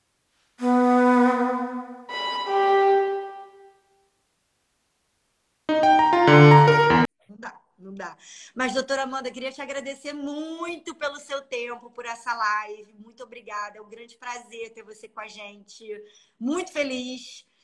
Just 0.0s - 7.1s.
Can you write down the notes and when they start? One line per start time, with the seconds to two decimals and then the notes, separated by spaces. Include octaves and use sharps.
0.60 B3
2.11 B5
2.47 G4
5.69 D#4
5.83 G5
5.99 A#5
6.13 F4
6.27 D3
6.51 A#5
6.68 A#4
6.90 E2